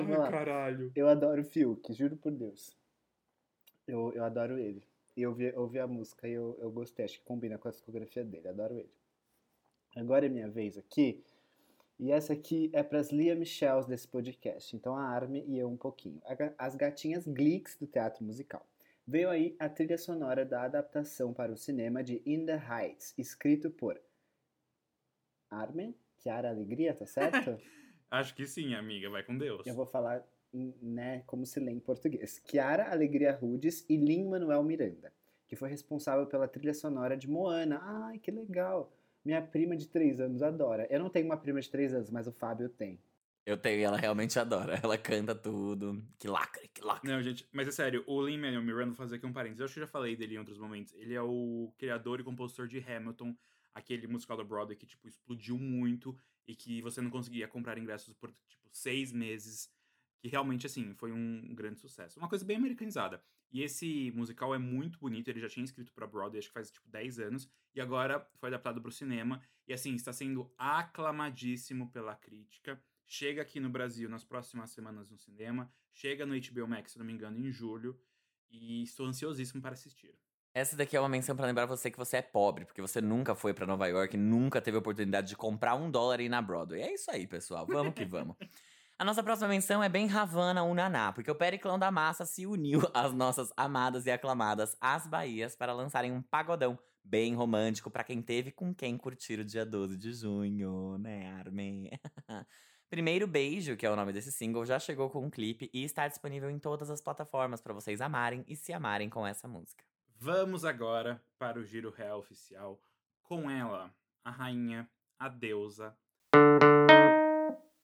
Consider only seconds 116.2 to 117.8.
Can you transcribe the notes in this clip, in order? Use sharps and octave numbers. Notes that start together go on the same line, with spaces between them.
D3
D3
D#4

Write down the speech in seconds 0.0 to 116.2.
eu Ai, falar. caralho. Eu adoro o Fiuk, juro por Deus. Eu, eu adoro ele. E eu ouvi, ouvi a música e eu, eu gostei, acho que combina com a discografia dele, adoro ele. Agora é minha vez aqui. E essa aqui é para as Lia Michels desse podcast. Então a Arme e eu um pouquinho. As gatinhas Gleeks do teatro musical. Veio aí a trilha sonora da adaptação para o cinema de In the Heights, escrito por Arme, Chiara Alegria, tá certo? Acho que sim, amiga. Vai com Deus. Eu vou falar, né, como se lê em português. Chiara Alegria Rudes e Lin-Manuel Miranda, que foi responsável pela trilha sonora de Moana. Ai, que legal! Minha prima de 3 anos adora. Eu não tenho uma prima de 3 anos, mas o Fábio tem. Eu tenho, e ela realmente adora. Ela canta tudo. Que lacre, que lacre. Não, gente, mas é sério, o Lin-Manuel Miranda, vou fazer aqui um parênteses. Eu acho que eu já falei dele em outros momentos. Ele é o criador e compositor de Hamilton, aquele musical da Broadway que, tipo, explodiu muito e que você não conseguia comprar ingressos por, tipo, seis meses. Que realmente, assim, foi um grande sucesso. Uma coisa bem americanizada. E esse musical é muito bonito, ele já tinha escrito pra Broadway, acho que faz, tipo, 10 anos. E agora foi adaptado pro cinema. E, assim, está sendo aclamadíssimo pela crítica. Chega aqui no Brasil nas próximas semanas no cinema. Chega no HBO Max, se não me engano, em julho. E estou ansiosíssimo para assistir. Essa daqui é uma menção pra lembrar você que você é pobre, porque você nunca foi pra Nova York, nunca teve a oportunidade de comprar um dólar e ir na Broadway. É isso aí, pessoal. Vamos que vamos. A nossa próxima menção é bem Havana Unaná, porque o Periclão da Massa se uniu às nossas amadas e aclamadas As Bahias para lançarem um pagodão bem romântico pra quem teve com quem curtir o dia 12 de junho, né, Armin? Primeiro Beijo, que é o nome desse single, já chegou com um clipe e está disponível em todas as plataformas pra vocês amarem e se amarem com essa música. Vamos agora para o Giro Real Oficial com ela, a rainha, a deusa,